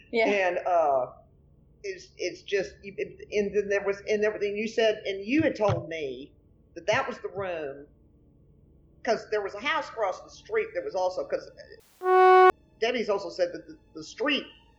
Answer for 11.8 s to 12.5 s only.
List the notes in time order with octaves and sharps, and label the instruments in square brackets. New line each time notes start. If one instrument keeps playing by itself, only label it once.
[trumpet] F#4